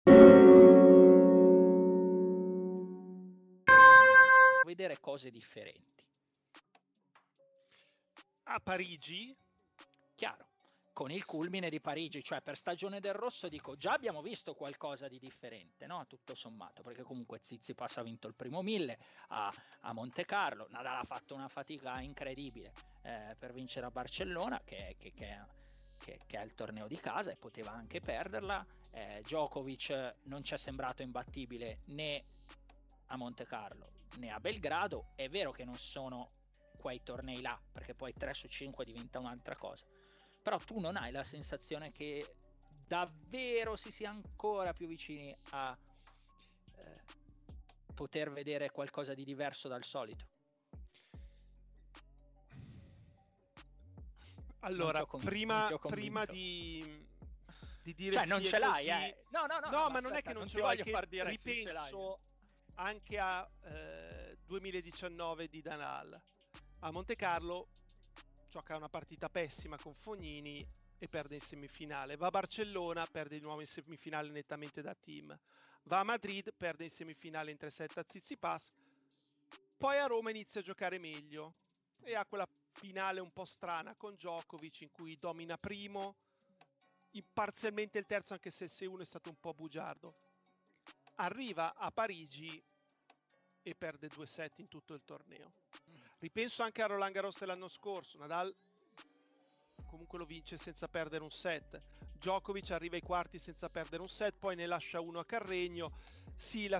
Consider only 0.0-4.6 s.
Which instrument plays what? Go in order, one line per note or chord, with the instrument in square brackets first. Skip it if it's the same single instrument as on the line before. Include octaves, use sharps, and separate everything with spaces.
[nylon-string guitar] F#3 G3 A3 C4 C#4 F#4
[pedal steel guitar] C5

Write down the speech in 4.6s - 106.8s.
vedere cose differenti. A Parigi? Chiaro, con il culmine di Parigi, cioè per stagione del rosso dico già abbiamo visto qualcosa di differente, no? tutto sommato, perché comunque Zizipas ha vinto il primo mille a, a Monte Carlo, Nadal ha fatto una fatica incredibile eh, per vincere a Barcellona, che, che, che, che, è il torneo di casa e poteva anche perderla, eh, Djokovic non ci è sembrato imbattibile né a Monte Carlo né a Belgrado, è vero che non sono quei tornei là, perché poi 3 su 5 diventa un'altra cosa. Però tu non hai la sensazione che davvero si sia ancora più vicini a eh, poter vedere qualcosa di diverso dal solito. Allora, prima, prima di, di, dire cioè, non ce l'hai, eh. No, no, no, no, no ma aspetta, non è che non, non ce l'ho, voglio far dire ripenso anche a eh, 2019 di Danal. A Monte Carlo gioca una partita pessima con Fognini e perde in semifinale. Va a Barcellona, perde di nuovo in semifinale nettamente da team. Va a Madrid, perde in semifinale in 3-7 a Zizipas. Poi a Roma inizia a giocare meglio e ha quella finale un po' strana con Djokovic in cui domina primo, parzialmente il terzo anche se il 6-1 è stato un po' bugiardo. Arriva a Parigi e perde due set in tutto il torneo. Ripenso anche a Roland Garros dell'anno scorso, Nadal comunque lo vince senza perdere un set. Djokovic arriva ai quarti senza perdere un set, poi ne lascia uno a Carregno. Sì, la